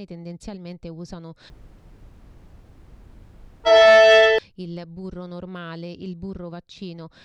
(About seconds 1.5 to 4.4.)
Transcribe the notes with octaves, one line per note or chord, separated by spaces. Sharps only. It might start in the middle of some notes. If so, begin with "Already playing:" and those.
A4 E5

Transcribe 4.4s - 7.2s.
il burro normale, il burro vaccino.